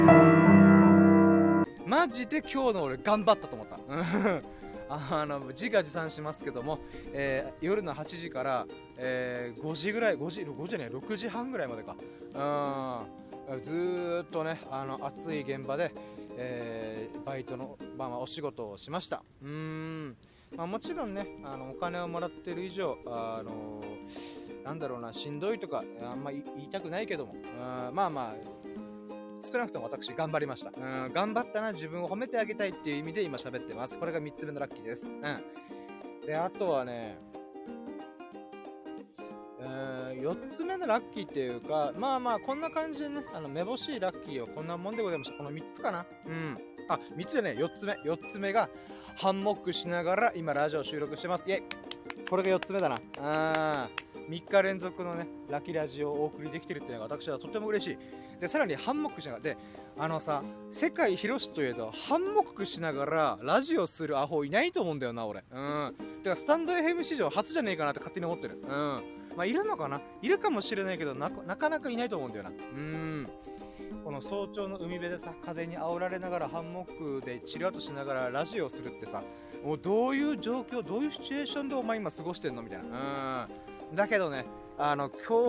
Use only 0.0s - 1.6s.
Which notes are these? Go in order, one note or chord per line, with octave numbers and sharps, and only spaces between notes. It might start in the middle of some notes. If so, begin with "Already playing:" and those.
Already playing: G2 E3
D#3 E5
G2
G2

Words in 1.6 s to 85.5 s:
マジで今日の俺頑張ったと思った。あの、自画自賛しますけども、えー、夜の8時から、えー、5時ぐらい、5時、5時ね、6時半ぐらいまでか。うん。ずっとね、あの、暑い現場で、えー、バイトの、まあ、お仕事をしました。うん。まあ、もちろんね、あの、お金をもらってる以上、あの、なんだろうな、しんどいとか、あんま言いたくないけども、あまあまあ、少なくとも私頑張りました。うん、頑張ったな、自分を褒めてあげたいっていう意味で今喋ってます。これが3つ目のラッキーです。うん。で、あとはね、うん、4つ目のラッキーっていうか、まあまあ、こんな感じでね、あの、めぼしいラッキーをこんなもんでございました。この3つかな。うん。あ、3つでね、4つ目。4つ目が、ハンモックしながら今ラジオ収録してます。イェイ これが4つ目だな。あー。3日連続のね、ラキラジオをお送りできてるっていうのが私はとても嬉しい。で、さらにハンモックしながら、で、あのさ、世界広しといえど、ハンモックしながらラジオするアホいないと思うんだよな、俺。うん。てか、スタンド FM 史上初じゃねえかなって勝手に思ってる。うん。まあ、いるのかな？いるかもしれないけどな、かなかいないと思うんだよな。うん。この早朝の海辺でさ、風に煽られながらハンモックでチルアウトしながらラジオするってさ、もうどういう状況、どういうシチュエーションでお前今過ごしてんの？みたいな。うん。だけどね、あの、今日